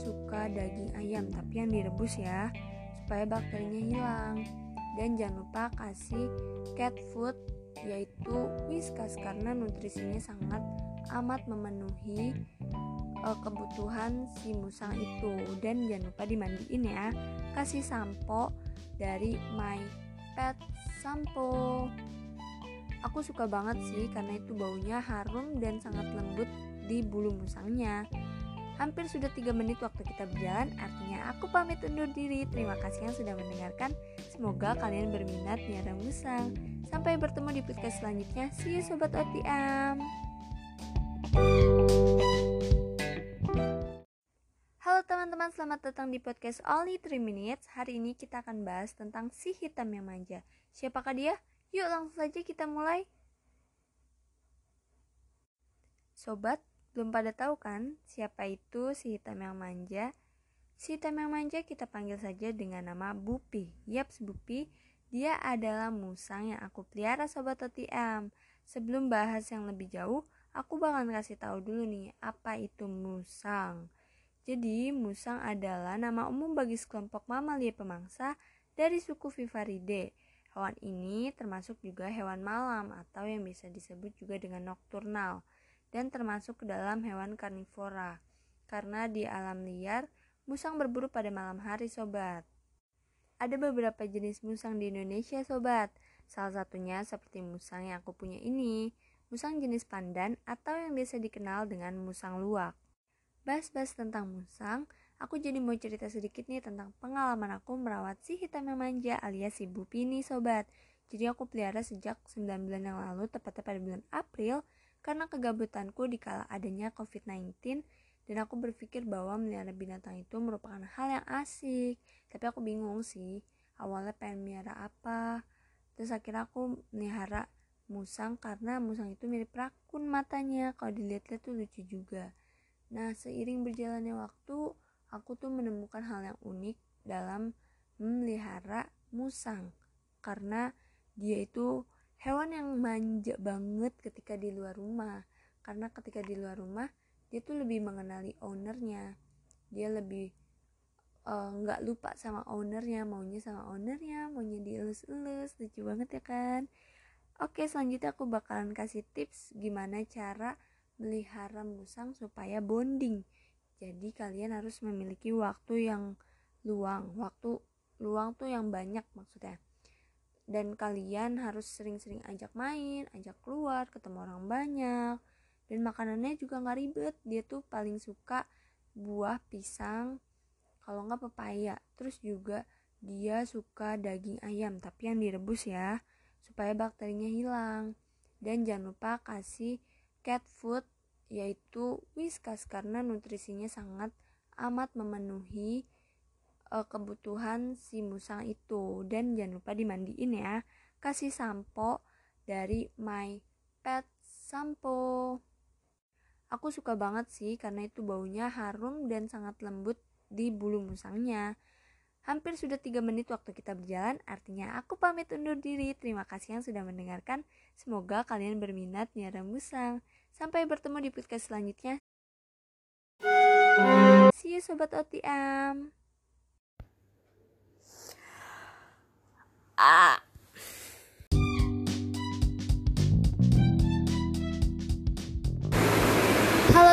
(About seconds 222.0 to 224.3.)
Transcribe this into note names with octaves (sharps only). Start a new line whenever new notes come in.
G#4 F#5
G3 C4